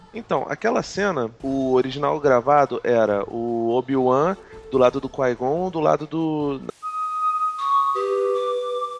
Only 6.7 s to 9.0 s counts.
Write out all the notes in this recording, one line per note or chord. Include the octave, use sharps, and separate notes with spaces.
D#6
C#6 D#6
G4 B4
D6